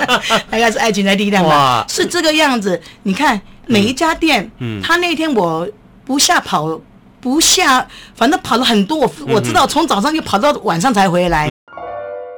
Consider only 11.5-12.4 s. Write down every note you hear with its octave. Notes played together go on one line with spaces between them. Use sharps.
B4 D5 F5 C#6 F6